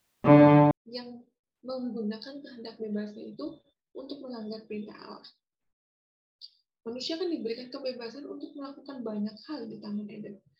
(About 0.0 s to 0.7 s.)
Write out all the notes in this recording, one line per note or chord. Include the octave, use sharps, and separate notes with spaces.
D3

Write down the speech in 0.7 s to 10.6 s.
yang menggunakan kehendak bebasnya itu untuk melanggar perintah Allah. Manusia kan diberikan kebebasan untuk melakukan banyak hal di Taman Eden.